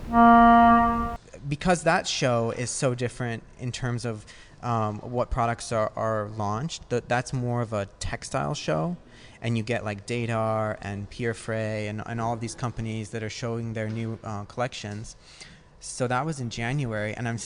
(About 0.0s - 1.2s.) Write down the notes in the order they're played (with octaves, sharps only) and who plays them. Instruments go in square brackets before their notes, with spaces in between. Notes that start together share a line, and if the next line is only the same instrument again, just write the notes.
[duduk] A#3